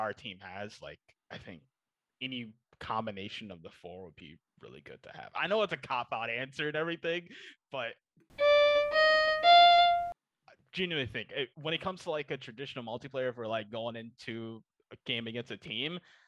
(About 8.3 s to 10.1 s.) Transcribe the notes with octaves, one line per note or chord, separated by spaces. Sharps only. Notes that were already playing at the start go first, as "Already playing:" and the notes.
D5
D#5
F5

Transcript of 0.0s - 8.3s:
our team has, like I think any combination of the four would be really good to have. I know it's a cop out answer and everything, but